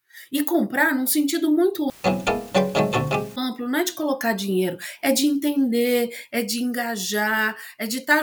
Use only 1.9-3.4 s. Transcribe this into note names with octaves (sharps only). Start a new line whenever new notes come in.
C3 E3 F#3 B3
G#3 A#3 B3 E4 A4 A#4
C#3 F#3 G3 B4 G5 C6
G#2 C3 D#3 F#3 G#3 A3
D2 C3 F#4 A4 C5
C3 G#3 G4